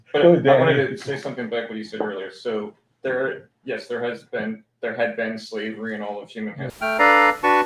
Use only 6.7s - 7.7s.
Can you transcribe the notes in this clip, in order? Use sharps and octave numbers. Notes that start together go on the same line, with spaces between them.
A3 G5 F6
D4 A4 B4 D5 F5 A#5
D4 F#4 B4 A5 C#6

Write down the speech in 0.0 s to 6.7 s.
But Go I wanted to say something back what you said earlier. So there, yes, there has been there had been slavery in all of human Yeah,